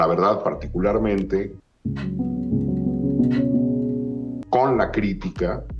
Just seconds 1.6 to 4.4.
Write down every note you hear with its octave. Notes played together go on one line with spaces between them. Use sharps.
C#2
F#3
B3
C#3
C#2
F#3
B3
C#3
B2
C#4
B2